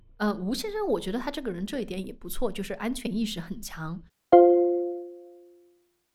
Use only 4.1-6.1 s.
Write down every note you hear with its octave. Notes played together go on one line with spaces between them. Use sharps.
F4 C5 F5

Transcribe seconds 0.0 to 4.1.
呃，吴先生，我觉得他这个人这一点也不错，就是安全意识很强。